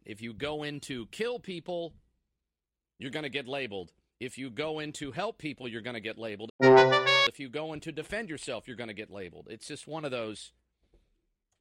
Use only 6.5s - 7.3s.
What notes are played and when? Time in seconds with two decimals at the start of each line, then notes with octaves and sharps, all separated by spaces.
6.61 C3 A#4
6.76 B4
6.92 D5
7.06 C#5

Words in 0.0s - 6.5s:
If you go in to kill people, you're going to get labeled. If you go in to help people, you're going to get labeled.